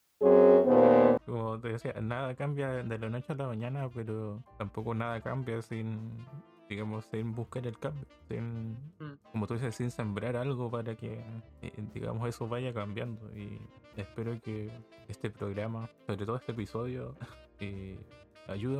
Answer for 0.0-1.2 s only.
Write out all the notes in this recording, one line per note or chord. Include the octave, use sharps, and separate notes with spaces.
F#2 C4 G#4 C#5
D#2 A#2 B3 C5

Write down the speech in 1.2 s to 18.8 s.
como te decía, nada cambia de la noche a la mañana, pero tampoco nada cambia sin, digamos, sin buscar el cambio, sin, mm. como tú dices, sin sembrar algo para que, eh, digamos, eso vaya cambiando. Y espero que este programa, sobre todo este episodio, eh, ayude